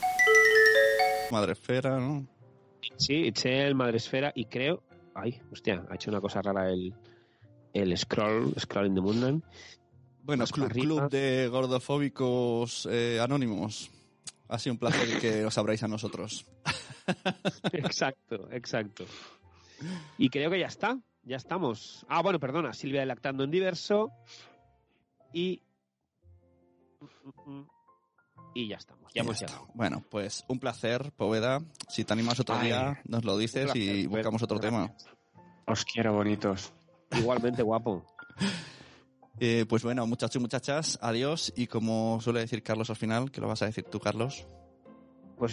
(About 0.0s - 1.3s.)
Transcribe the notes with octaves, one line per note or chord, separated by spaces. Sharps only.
F#5
B6
A4
B6
A#6
A4 A6
A#6
C#5
F#5